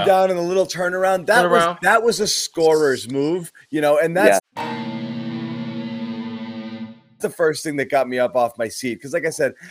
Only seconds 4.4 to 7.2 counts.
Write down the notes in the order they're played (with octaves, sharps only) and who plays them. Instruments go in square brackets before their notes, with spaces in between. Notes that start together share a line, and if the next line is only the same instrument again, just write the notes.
[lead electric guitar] A2 [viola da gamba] C3 E3 [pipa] D#3 A5 A#5 [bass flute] A#3